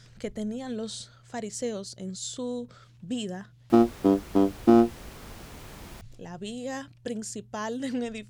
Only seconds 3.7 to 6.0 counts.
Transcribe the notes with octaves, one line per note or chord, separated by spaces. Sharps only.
A#2
G2
G2
A#2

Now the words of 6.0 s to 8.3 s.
la viga principal de un,